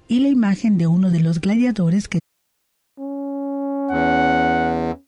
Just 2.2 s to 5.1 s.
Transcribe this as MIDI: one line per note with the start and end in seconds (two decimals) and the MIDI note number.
2.99 4.99 61
3.91 4.91 40
3.91 4.74 78